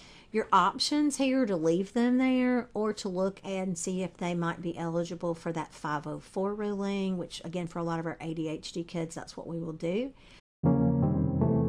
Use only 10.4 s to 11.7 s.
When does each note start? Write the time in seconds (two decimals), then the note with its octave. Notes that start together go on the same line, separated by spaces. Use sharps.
10.63 E2 C#3 F3 A#3 C#4
11.02 F2 C3 D#3 G3 C4
11.41 E2 C3 E3 A3